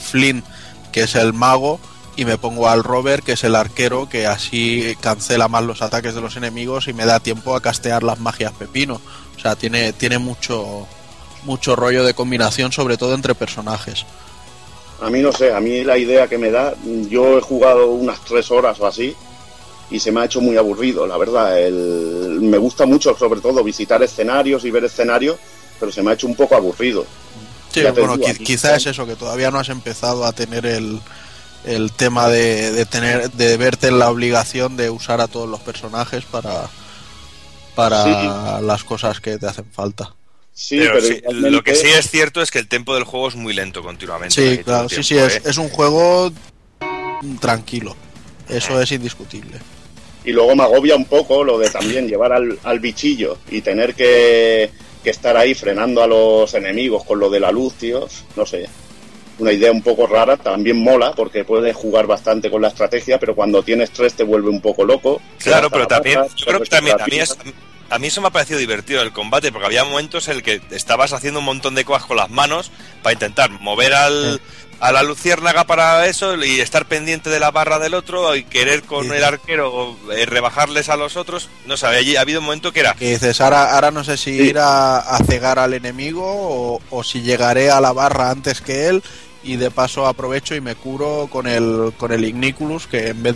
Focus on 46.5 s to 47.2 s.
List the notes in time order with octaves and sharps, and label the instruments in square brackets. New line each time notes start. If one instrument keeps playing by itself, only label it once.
[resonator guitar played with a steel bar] D#4 F#4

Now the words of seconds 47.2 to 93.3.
tranquilo. Eso es indiscutible. Y luego me agobia un poco lo de también llevar al, al bichillo y tener que, que estar ahí frenando a los enemigos con lo de la luz, tío. No sé. Una idea un poco rara, también mola porque puedes jugar bastante con la estrategia, pero cuando tienes tres te vuelve un poco loco. Claro, pero también, yo creo que también, a mí, recuperas es- a mí eso me ha parecido divertido el combate, porque había momentos en el que estabas haciendo un montón de cosas con las manos para intentar mover al, a la luciérnaga para eso y estar pendiente de la barra del otro y querer con Sí. el arquero eh, rebajarles a los otros. No sé, había, ha habido un momento que era Que dices, ahora, ahora no sé si Sí. ir a, a cegar al enemigo o, o si llegaré a la barra antes que él y de paso aprovecho y me curo con el, con el Igniculus, que en vez